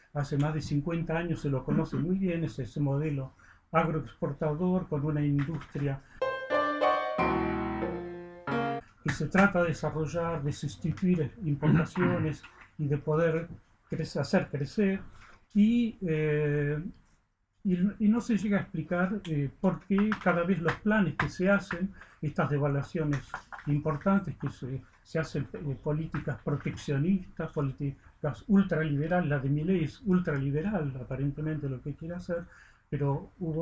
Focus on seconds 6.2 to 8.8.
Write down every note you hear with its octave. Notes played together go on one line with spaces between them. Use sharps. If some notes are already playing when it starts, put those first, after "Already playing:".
C5
D4 C5 D5
C5 D5 D#5 F#5 C#6
C#2 B2 E3 F#3 C6 D7
F3
C#3 A#3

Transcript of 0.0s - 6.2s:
hace más de 50 años, se lo conoce muy bien, es ese modelo agroexportador con una industria